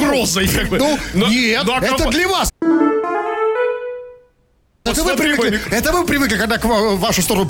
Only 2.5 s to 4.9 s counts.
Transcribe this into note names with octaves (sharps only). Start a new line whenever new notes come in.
E4
D4
A4
F4
G#4
A4
B4